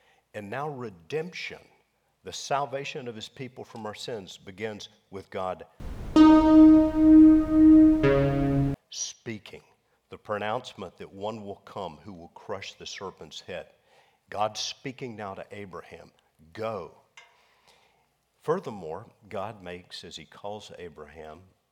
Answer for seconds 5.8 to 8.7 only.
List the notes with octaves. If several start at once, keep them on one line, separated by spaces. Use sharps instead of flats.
D#4
C#3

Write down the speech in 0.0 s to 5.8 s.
And now, redemption, the salvation of his people from our sins, begins with God